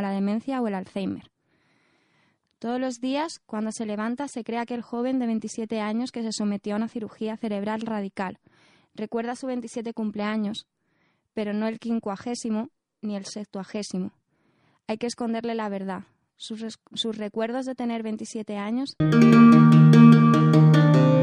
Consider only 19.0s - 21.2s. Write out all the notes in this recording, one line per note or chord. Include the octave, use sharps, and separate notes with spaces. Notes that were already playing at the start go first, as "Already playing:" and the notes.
Already playing: D#3 D#4
A#3
G4
A#3
D#3
D#3
A#3
A#3
D#3
D#3
D#3 D4
C3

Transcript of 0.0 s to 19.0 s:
la demencia o el Alzheimer. Todos los días, cuando se levanta, se cree aquel joven de 27 años que se sometió a una cirugía cerebral radical. Recuerda su 27 cumpleaños, pero no el quincuagésimo ni el septuagésimo. Hay que esconderle la verdad. Sus, sus recuerdos de tener 27 años